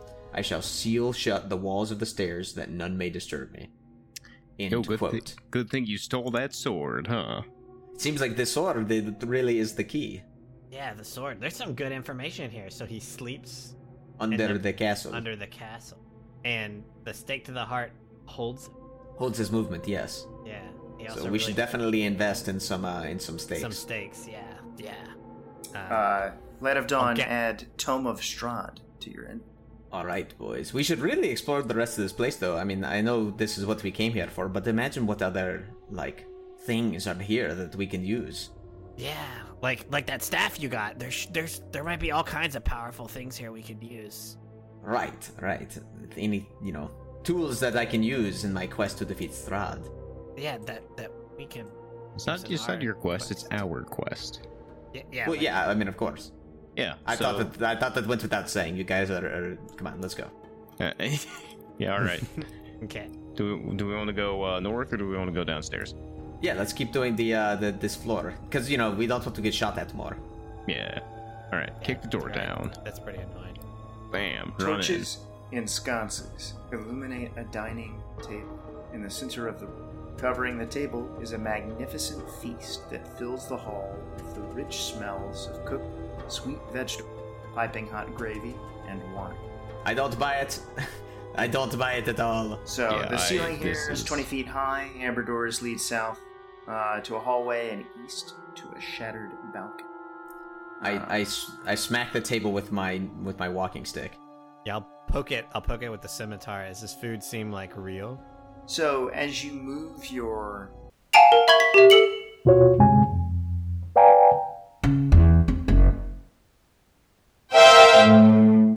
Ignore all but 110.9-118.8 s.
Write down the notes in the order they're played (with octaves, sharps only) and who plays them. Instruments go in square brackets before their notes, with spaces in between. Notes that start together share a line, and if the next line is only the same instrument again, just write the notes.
[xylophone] F5 F#5 G#5 A5 D7 F7
A#4
E5 B5 C#6 G#6 G7
B6
G4 E5
A4 C#7 F#7
[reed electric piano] D#2 B2 F4 F#4 C#5
D2 G2 C3 G#3 G#5
F2
B4 D5 F5 G5 G#5 A#5
[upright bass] C#3
E2
C4
F#1
[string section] A#4 C5 E5 F5 G5
A2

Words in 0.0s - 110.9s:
I shall seal shut the walls of the stairs that none may disturb me. End Yo, good, quote. thi- good thing you stole that sword, huh? It seems like this sword that really is the key Yeah, the sword. There's some good information here. So he sleeps under then the castle. under the castle, and the stake to the heart holds. Holds his movement, yes. Yeah. So we really- should definitely invest in some uh, in some stakes. some stakes. Yeah, yeah. Uh, Uh, Light of Dawn, Okay. add Tome of Strahd to your end. All right, boys. We should really explore the rest of this place, though. I mean, I know this is what we came here for, but imagine what other like things are here that we can use. yeah, like like that staff you got. There's there's there might be all kinds of powerful things here we could use. Right, right. Any you know tools that I can use in my quest to defeat Strahd. Yeah, that that we can. It's not use just not our your quest, it's our quest. Yeah, yeah. well, like- yeah. I mean, of course. Yeah. I so- thought that I thought that went without saying. You guys are, are come on, let's go. Uh, yeah, all right. Okay. do we, do we want to go uh, north or do we want to go downstairs? Yeah, let's keep doing the uh, the this floor because you know we don't want to get shot at more. Yeah. All right. Kick the door Right. down. That's pretty annoying. Bam. Run in. Torches, in sconces illuminate a dining table in the center of the room. Covering the table is a magnificent feast that fills the hall with the rich smells of cooked sweet vegetables, piping hot gravy, and wine. I don't buy it. I don't buy it at all. So Yeah, the ceiling here this is is- 20 feet high. Amber doors lead south uh, to a hallway and east to a shattered balcony. I I smack the table with my with my walking stick. Yeah, I'll poke it. I'll poke it with the scimitar. Does this food seem like real? So as you move your